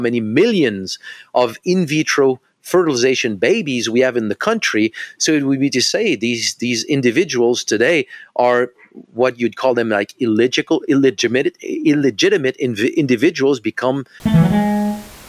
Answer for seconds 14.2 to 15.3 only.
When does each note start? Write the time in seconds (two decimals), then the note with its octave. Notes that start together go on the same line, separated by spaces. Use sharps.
14.25 A3
14.34 E3
14.42 F#3
14.50 G#3